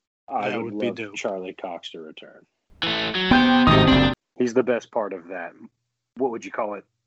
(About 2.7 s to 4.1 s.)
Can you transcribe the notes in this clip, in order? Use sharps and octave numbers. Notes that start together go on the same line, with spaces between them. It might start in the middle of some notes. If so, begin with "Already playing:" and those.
E3 A3
F#3
B3 G4 C5 G5 G6
G#1 A2 C3 D#4 D#6
F#1 C4 D4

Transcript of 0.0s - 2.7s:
I would, would be love dope. Charlie Cox to return.